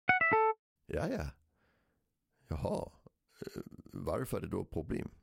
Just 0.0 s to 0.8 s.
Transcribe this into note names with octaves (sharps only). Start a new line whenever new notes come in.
F#5
E5
A4